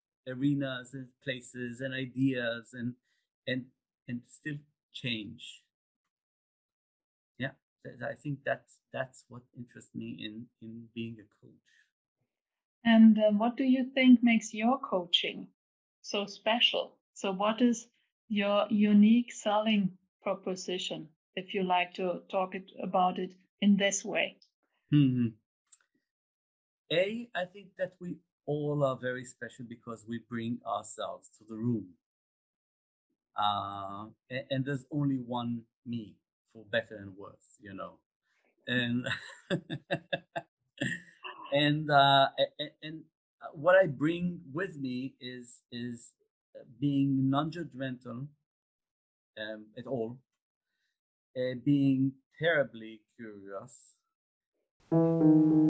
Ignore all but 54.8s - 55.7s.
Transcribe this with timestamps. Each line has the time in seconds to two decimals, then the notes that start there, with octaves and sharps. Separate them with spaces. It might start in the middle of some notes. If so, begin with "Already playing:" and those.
54.92 E3
55.21 D#3
55.50 D#3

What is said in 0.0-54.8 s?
arenas and places and ideas and and and still change i think that's that's what interests me in in being a coach. And uh, what do you think makes your coaching so special? So what is your unique selling proposition if you like to talk it, about it in this way? Mm-hmm. a i think that we all are very special because we bring ourselves to the room. Uh, and, and there's only one me for better and worse, you know. And and uh, and, uh, what I bring with me is is uh, being non-judgmental um, at all, uh, being terribly curious,